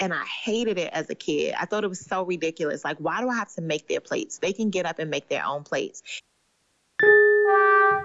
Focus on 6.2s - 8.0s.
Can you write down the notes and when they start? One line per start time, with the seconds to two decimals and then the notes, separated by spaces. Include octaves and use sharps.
6.99 G#4 A6
7.47 G4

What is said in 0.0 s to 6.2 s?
And I hated it as a kid. I thought it was so ridiculous. Like, why do I have to make their plates? They can get up and make their own plates.